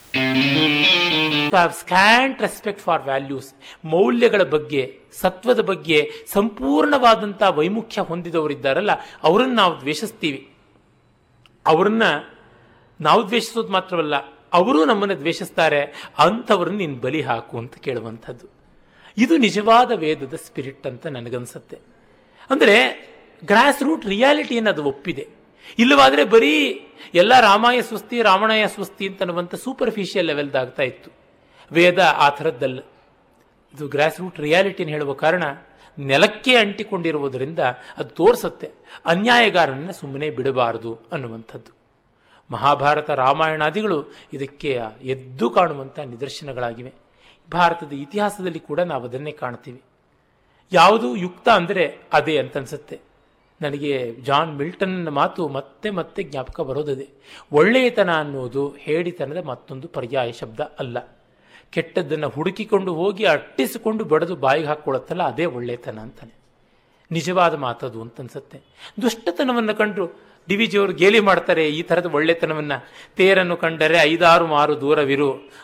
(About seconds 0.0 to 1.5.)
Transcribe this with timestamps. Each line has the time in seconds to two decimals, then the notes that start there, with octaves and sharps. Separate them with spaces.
0.16 C3
0.35 C3
0.41 C#3
0.56 D#3
0.67 D3
0.84 F#3
0.94 F3
1.13 D#3
1.32 D3